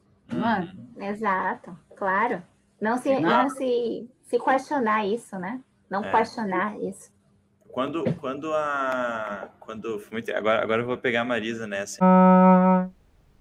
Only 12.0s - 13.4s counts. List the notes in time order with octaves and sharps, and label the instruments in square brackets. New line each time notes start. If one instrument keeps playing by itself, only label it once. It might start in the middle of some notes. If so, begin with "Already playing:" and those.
Already playing: [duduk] F#3